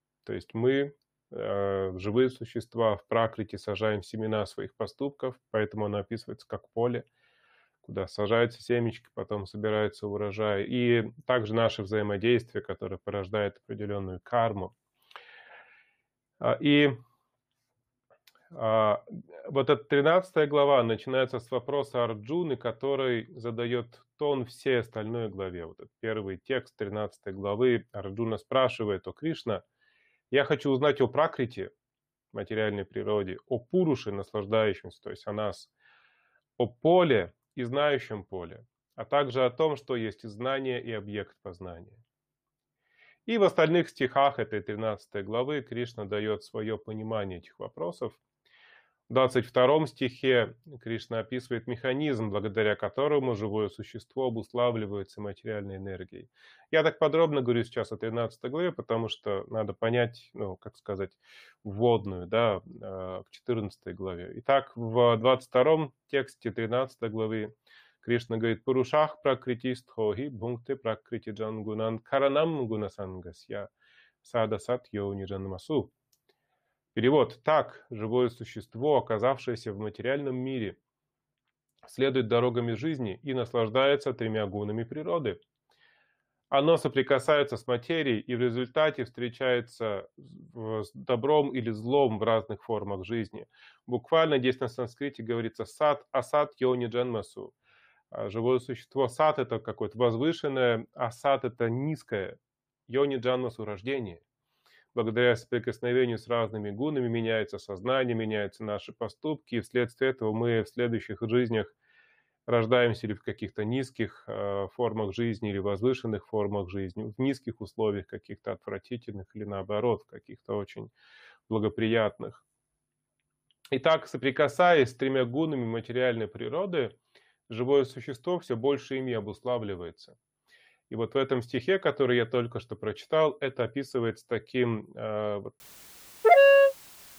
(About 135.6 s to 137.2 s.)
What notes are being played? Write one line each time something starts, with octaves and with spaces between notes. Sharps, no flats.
A4
F5
C#5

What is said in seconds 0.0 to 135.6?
То есть мы, э, живые существа, в пракрите сажаем семена своих поступков, поэтому оно описывается как поле– куда сажаются семечки, потом собирается урожай. И также наше взаимодействие, которое порождает определенную карму. А, и а, вот эта 13 глава начинается с вопроса Арджуны, который задает тон всей остальной главе. Вот этот первый текст 13 главы Арджуна спрашивает о Кришна. Я хочу узнать о пракрите, материальной природе, о Пуруше, наслаждающемся, то есть о нас, о поле, и знающем поле, а также о том, что есть знание и объект познания. И в остальных стихах этой 13 главы Кришна дает свое понимание этих вопросов– 22 стихе Кришна описывает механизм, благодаря которому живое существо обуславливается материальной энергией. Я так подробно говорю сейчас о 13 главе, потому что надо понять, ну, как сказать, вводную, да, к 14 главе. Итак, в 22 тексте 13 главы Кришна говорит, «Пурушах пракритистхоги бункте пракрити джангунан каранам гунасангасья садасат йони джанмасу». Перевод «Так живое существо, оказавшееся в материальном мире, следует дорогами жизни и наслаждается тремя гунами природы. Оно соприкасается с материей и в результате встречается с добром или злом в разных формах жизни. Буквально здесь на санскрите говорится «сад асад йони джанмасу». А живое существо сад– это какое-то возвышенное, а сад– это низкое. Йони джанмасу– рождение благодаря соприкосновению с разными гунами меняется сознание, меняются наши поступки, и вследствие этого мы в следующих жизнях рождаемся ли в каких-то низких э, формах жизни или возвышенных формах жизни, в низких условиях каких-то отвратительных или наоборот, в каких-то очень благоприятных. Итак, соприкасаясь с тремя гунами материальной природы, живое существо все больше ими обуславливается. И вот в этом стихе, который я только что прочитал, это описывается таким э, вот,